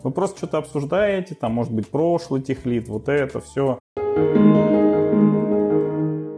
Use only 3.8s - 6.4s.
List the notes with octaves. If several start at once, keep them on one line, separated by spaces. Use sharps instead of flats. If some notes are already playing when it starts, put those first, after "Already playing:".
G#4
D#3
G#3
D#4
G#4
D#3
G#3
D#4
G#4
D#3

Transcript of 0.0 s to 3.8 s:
Вы просто что-то обсуждаете, там, может быть, прошлый техлит, вот это все.